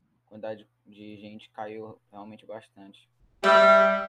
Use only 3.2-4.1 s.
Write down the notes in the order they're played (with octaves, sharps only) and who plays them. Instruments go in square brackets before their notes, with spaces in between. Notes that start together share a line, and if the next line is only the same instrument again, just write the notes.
[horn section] G3 [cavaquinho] E5